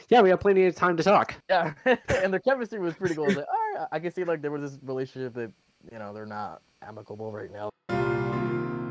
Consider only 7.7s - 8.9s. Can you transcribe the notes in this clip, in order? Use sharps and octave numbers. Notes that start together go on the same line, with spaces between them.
C2 A#2 G3 F4
C3 D#3 A#3 F4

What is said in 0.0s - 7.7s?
Yeah, we have plenty of time to talk. Yeah, and their chemistry was pretty cool. I was like, all right, I can see like there was this relationship that you know they're not amicable right now.